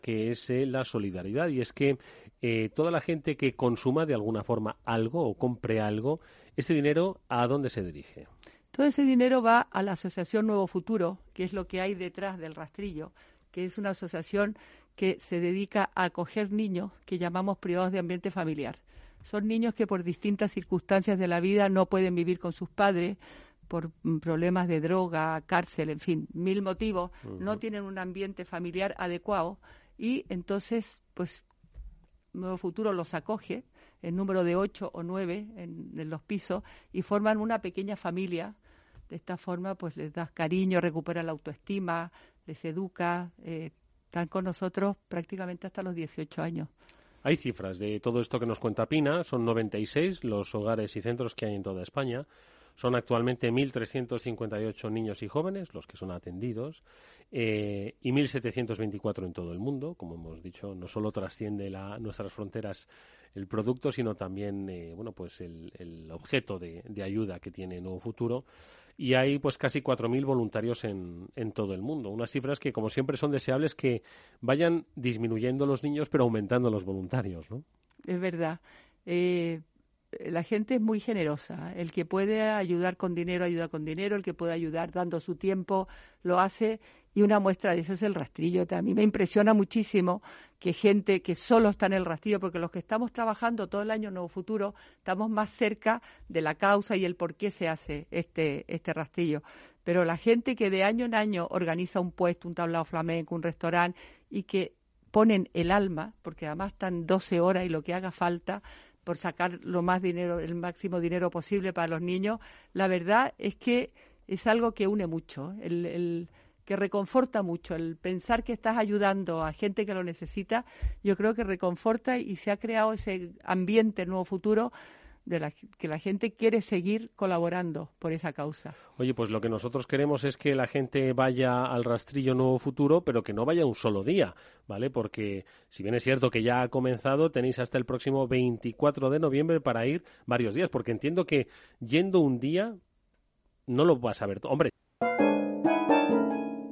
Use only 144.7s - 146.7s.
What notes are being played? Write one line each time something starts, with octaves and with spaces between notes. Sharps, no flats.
A#3 B4 F5
G#3 D4 A#4 C5 C#5 G#5
D#4 E4 F#5 G#5
D4 D#4 A#4 C#5 G5 A5
A3 C#4 A#4 B5
G#5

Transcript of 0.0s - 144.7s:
que es eh, la solidaridad. Y es que eh, toda la gente que consuma de alguna forma algo o compre algo, ese dinero, ¿a dónde se dirige? Todo ese dinero va a la Asociación Nuevo Futuro, que es lo que hay detrás del rastrillo, que es una asociación que se dedica a acoger niños que llamamos privados de ambiente familiar. Son niños que por distintas circunstancias de la vida no pueden vivir con sus padres, por mm, problemas de droga, cárcel, en fin, mil motivos, no tienen un ambiente familiar adecuado y entonces, pues, Nuevo Futuro los acoge, en número de ocho o nueve en, los pisos, y forman una pequeña familia. De esta forma, pues les das cariño, recuperan la autoestima, les educa, eh, están con nosotros prácticamente hasta los 18 años. Hay cifras de todo esto que nos cuenta Pina, son 96 los hogares y centros que hay en toda España. Son actualmente 1.358 niños y jóvenes los que son atendidos eh, y 1.724 en todo el mundo. Como hemos dicho, no solo trasciende la, nuestras fronteras el producto, sino también eh, bueno, pues el, objeto de, ayuda que tiene Nuevo Futuro. Y hay pues casi 4.000 voluntarios en, en todo el mundo. Unas cifras que, como siempre, son deseables que vayan disminuyendo los niños, pero aumentando los voluntarios, ¿no? Es verdad. Eh, la gente es muy generosa. El que puede ayudar con dinero, ayuda con dinero. El que puede ayudar dando su tiempo, lo hace. Y una muestra de eso es el rastrillo. A mí me impresiona muchísimo que gente que solo está en el rastrillo, porque los que estamos trabajando todo el año Nuevo Futuro, estamos más cerca de la causa y el por qué se hace este, este rastrillo. Pero la gente que de año en año organiza un puesto, un tablao flamenco, un restaurante y que ponen el alma, porque además están 12 horas y lo que haga falta, por sacar lo más dinero, el máximo dinero posible para los niños, la verdad es que es algo que une mucho, el, el que reconforta mucho, el pensar que estás ayudando a gente que lo necesita, yo creo que reconforta y se ha creado ese ambiente nuevo futuro de la, que la gente quiere seguir colaborando por esa causa. Oye, pues lo que nosotros queremos es que la gente vaya al rastrillo Nuevo Futuro, pero que no vaya un solo día, ¿vale? Porque si bien es cierto que ya ha comenzado, tenéis hasta el próximo 24 de noviembre para ir varios días, porque entiendo que yendo un día no lo vas a ver. Hombre,